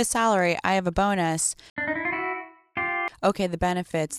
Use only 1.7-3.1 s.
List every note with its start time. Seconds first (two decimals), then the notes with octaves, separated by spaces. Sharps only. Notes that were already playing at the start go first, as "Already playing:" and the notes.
1.78 D4
1.88 D#4
1.95 E4
2.05 F4
2.12 E4 F#4
2.77 F4 G4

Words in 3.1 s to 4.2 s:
Okay, the benefits.